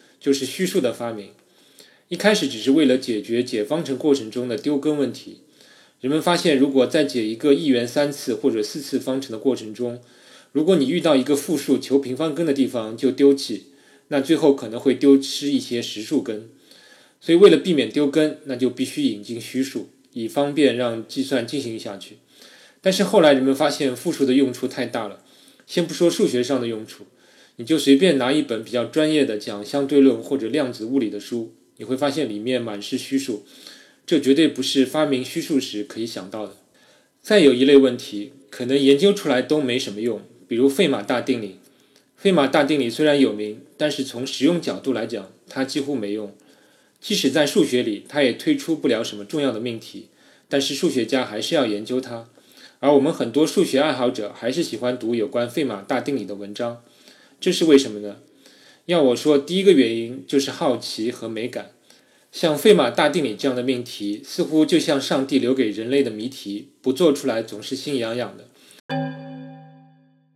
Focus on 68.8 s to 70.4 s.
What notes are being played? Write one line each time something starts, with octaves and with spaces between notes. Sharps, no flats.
D#3 C4 C#5 G5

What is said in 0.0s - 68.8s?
就是虚数的发明，一开始只是为了解决解方程过程中的丢根问题。人们发现，如果在解一个一元三次或者四次方程的过程中，如果你遇到一个负数求平方根的地方就丢弃，那最后可能会丢失一些实数根。所以为了避免丢根，那就必须引进虚数，以方便让计算进行下去。但是后来人们发现负数的用处太大了，先不说数学上的用处，你就随便拿一本比较专业的讲相对论或者量子物理的书，你会发现里面满是虚数，这绝对不是发明虚数时可以想到的。再有一类问题，可能研究出来都没什么用。比如费马大定理，费马大定理虽然有名，但是从实用角度来讲，它几乎没用。即使在数学里，它也推出不了什么重要的命题，但是数学家还是要研究它。而我们很多数学爱好者还是喜欢读有关费马大定理的文章，这是为什么呢？要我说，第一个原因就是好奇和美感。像费马大定理这样的命题，似乎就像上帝留给人类的谜题，不做出来总是心痒痒的。